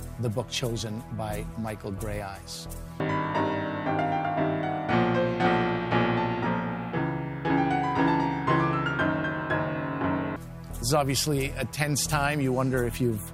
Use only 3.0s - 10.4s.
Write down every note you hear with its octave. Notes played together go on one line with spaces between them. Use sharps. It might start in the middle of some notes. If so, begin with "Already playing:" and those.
Already playing: G#1 G2 D#3
B5
G#1 G2 D#3 A#5
G#1 G2 D#3 G5
F5
G5
F5
G#1 G2 D#3 E5
F#5
B1 A#2 F3 F#5
C5
B1 A#2 F3 F#5
B1 A#2 F3 G#5
A5
B1 A#2 F3 A#5
C#2 C#3 E3
C#2 C#3 E3 G#5
G5
F#5
B5
C#2 C#3 E3 A#5
A5
A#5
C#2 C#3 E3 C6
D6
E6
F6
F#1 F#2 D#3 G6
G6
F#1 F#2 D#3 G#6
F#1 F#2 D#3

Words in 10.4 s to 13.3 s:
This is obviously a tense time. You wonder if you've